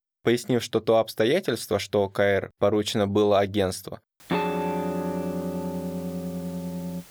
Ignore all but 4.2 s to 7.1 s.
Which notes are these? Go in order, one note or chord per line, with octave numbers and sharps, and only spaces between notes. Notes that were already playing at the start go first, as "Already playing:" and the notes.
F2 F#3 D4 E4 G#4 A5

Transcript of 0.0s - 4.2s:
пояснив, что то обстоятельство, что КР поручено было агентству,